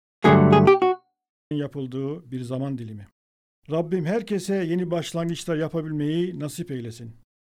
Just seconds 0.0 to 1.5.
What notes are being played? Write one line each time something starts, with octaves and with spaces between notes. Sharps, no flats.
G2 D3 F#3 A3 G#4
G#4
G4
F#4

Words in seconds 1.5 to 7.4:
yapıldığı bir zaman dilimi. Rabbim herkese yeni başlangıçlar yapabilmeyi nasip eylesin.